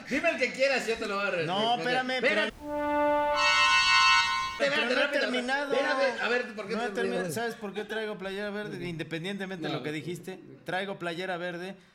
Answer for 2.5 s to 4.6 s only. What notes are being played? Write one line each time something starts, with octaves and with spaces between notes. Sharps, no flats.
D4
A#5 C6 C#6 E6 F#6